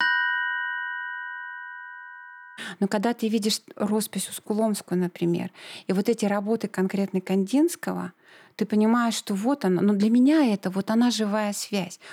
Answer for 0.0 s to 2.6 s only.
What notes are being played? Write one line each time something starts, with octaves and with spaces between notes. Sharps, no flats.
B5 F#6 G6 A#6 F#7